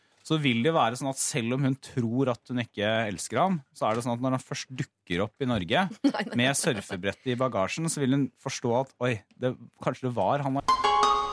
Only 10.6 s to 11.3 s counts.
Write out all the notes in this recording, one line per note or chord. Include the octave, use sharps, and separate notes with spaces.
C6
G#4 C#5 C#6
D#6